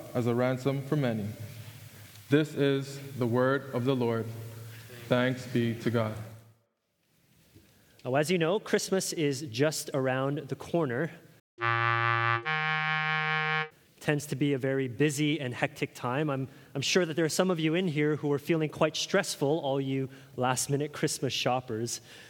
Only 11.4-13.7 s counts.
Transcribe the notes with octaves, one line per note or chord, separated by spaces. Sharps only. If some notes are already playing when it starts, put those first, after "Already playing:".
A#2
D#3